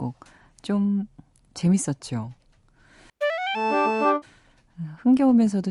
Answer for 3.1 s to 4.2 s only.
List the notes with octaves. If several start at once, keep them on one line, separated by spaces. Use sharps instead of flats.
D5
E5
F#5
G5
A3 A5
D4 G4
A3
D4 G4